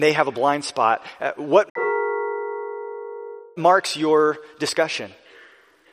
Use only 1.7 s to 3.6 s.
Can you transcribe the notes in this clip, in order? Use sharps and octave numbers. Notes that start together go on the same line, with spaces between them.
F#4 G#4 A#4 B4 A#5 B6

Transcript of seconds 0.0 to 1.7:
they have a blind spot. Uh, what